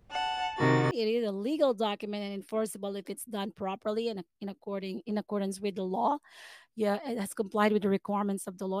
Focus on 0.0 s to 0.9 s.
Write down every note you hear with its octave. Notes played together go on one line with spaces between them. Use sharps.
F#5 A5
C3 D#3 F#4 A6